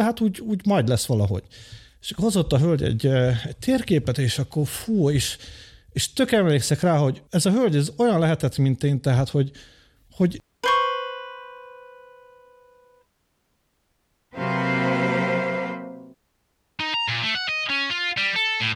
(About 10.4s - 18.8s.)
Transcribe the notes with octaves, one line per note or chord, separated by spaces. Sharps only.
B4 C5 C#6
C3 F#3 A#3 B4 C5 F5
D#4
A#5
A#2
A3
F#5
D#5
C#4
F4
G3
A4
A2